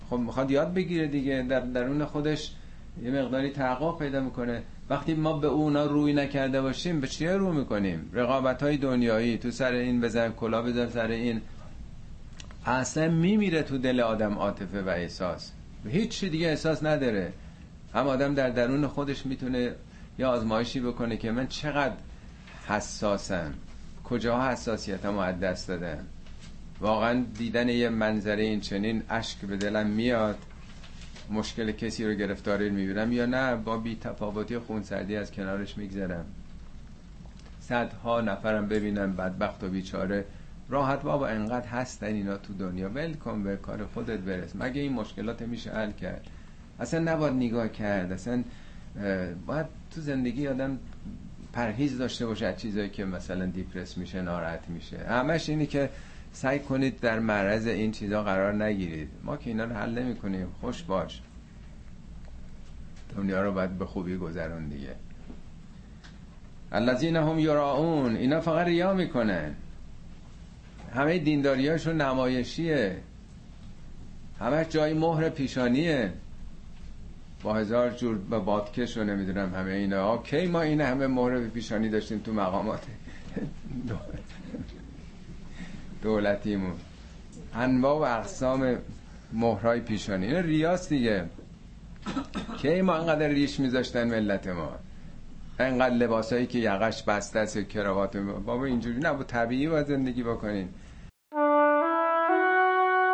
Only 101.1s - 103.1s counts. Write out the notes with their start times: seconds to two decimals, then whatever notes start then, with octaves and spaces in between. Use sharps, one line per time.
101.35 D4
101.82 E4
102.29 F#4